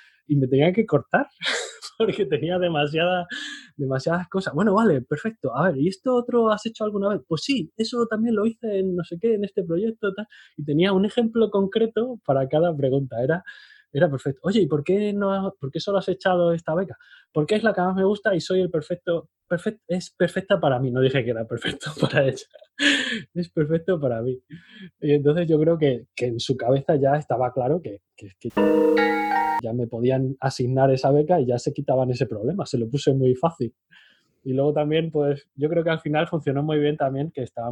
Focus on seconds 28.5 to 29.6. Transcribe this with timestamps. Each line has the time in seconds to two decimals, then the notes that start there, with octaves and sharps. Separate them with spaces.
28.57 G#3 D#4 A#4 B4
28.97 G#5 F6 A#6 B6 C#7
29.31 G5 A#5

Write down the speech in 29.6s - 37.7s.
ya me podían asignar esa beca y ya se quitaban ese problema. Se lo puse muy fácil. Y luego también, pues yo creo que al final funcionó muy bien también, que estaba